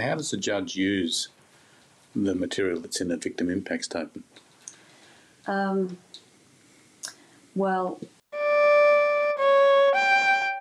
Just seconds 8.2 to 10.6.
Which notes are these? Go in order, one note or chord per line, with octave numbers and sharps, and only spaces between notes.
D5
C#5
G5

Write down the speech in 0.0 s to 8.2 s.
how does the judge use the material that's in a victim impact statement? Um, well,